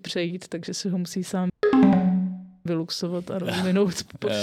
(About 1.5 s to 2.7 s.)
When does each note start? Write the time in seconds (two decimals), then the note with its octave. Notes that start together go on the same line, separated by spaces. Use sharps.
1.63 G#4
1.73 C4
1.83 G3
1.93 F#3